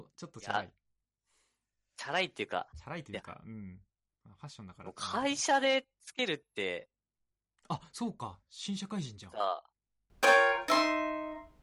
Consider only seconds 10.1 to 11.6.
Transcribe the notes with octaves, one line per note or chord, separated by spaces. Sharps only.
F4 A#4 C#5 G5
D#4 E5 C6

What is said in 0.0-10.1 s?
お、ちょっとチャラい。チャラいっていうか、チャラいというか、うん。ファッションだから。会社でつけるってあ、そうか。新社会人じゃん。さ、